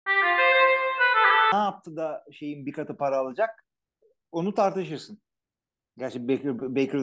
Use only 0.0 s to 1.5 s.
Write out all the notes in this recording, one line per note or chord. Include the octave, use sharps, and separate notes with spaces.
G4
F4
C5
C5
B4
A4
G4
A4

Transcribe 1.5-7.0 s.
yaptı da şeyin bir katı para alacak? Onu tartışırsın. Gerçi Baker, Baker